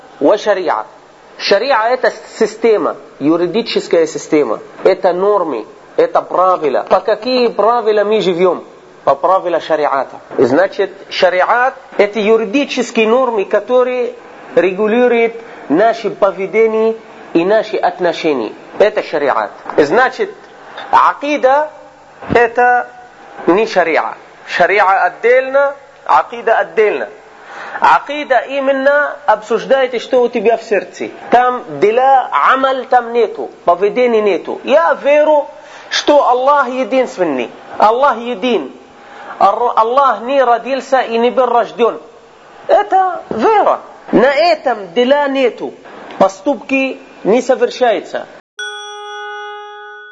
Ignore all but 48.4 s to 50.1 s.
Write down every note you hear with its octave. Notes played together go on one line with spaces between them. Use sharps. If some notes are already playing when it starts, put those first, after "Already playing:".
G#4 F#6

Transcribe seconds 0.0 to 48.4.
и шариа. Шариа это система, юридическая система. Это нормы, это правила. По какие правила мы живем? По правила шариата. Значит, шариат это юридические нормы, которые регулируют наши поведение и наши отношения. Это шариат. Значит, акида это не шариа. Шариа отдельно, акида отдельно. Акида именно обсуждает, что у тебя в сердце. Там дела, амаль там нету, поведения нету. Я верю, что Аллах единственный. Аллах един. Аллах не родился и не был рожден. Это вера. На этом дела нету. Поступки не совершаются.